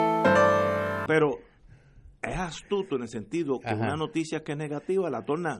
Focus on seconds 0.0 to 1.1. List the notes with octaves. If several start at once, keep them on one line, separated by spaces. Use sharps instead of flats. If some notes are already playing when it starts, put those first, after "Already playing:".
Already playing: E3 A3 A4
G2 C5
D5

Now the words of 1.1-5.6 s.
Pero es astuto en el sentido que una noticia que es negativa la torna.